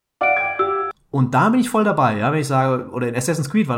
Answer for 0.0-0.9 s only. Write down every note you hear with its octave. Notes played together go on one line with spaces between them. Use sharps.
D5 F5 F#5 D6 D7
G5 G#6
G4 E6